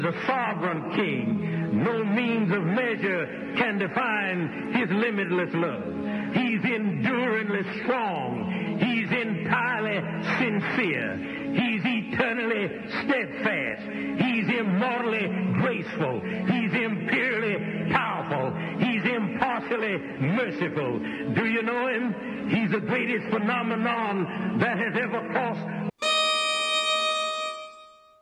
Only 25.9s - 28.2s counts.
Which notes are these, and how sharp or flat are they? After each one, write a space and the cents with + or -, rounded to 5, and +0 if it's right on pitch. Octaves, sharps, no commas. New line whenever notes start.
D#5 +5 D6 +0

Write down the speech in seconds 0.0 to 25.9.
a sovereign king. No means of measure can define his limitless love. He's enduringly strong. He's entirely sincere. He's eternally steadfast. He's immortally graceful. He's imperially powerful. He's impartially merciful. Do you know him? He's the greatest phenomenon that has ever crossed